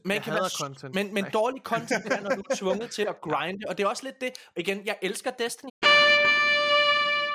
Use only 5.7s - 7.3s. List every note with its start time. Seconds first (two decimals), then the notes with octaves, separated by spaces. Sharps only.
5.83 D5
6.25 D5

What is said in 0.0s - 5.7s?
Man Jeg kan hader være, content. Men, men Nej. dårlig content er, når du er tvunget til at grinde. Og det er også lidt det. Og igen, jeg elsker Destiny.